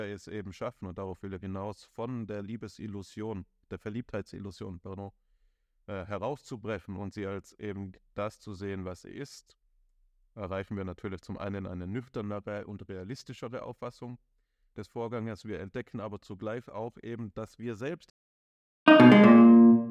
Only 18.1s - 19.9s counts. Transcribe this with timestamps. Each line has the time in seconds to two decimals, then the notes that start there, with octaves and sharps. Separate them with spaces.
18.88 D#4
19.00 B2
19.12 G#3
19.24 A#2